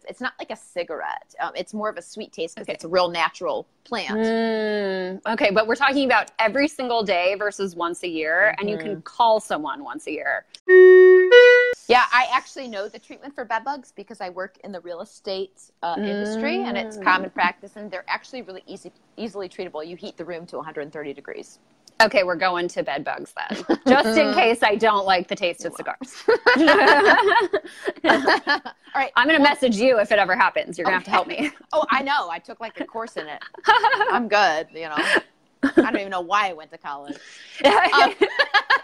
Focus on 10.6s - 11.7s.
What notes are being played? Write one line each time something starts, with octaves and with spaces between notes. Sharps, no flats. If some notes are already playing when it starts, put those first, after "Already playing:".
F#4
B4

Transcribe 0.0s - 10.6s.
It's not like a cigarette. Um, it's more of a sweet taste because Okay. it's a real natural plant. Mm, okay, but we're talking about every single day versus once a year, and you Mm-hmm. can call someone once a year.